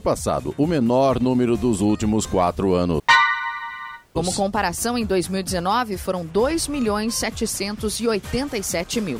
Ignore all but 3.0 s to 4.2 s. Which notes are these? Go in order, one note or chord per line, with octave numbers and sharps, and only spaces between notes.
A#5 C6 D6 F#6 A#6 B6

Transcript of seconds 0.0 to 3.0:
passado, o menor número dos últimos quatro anos.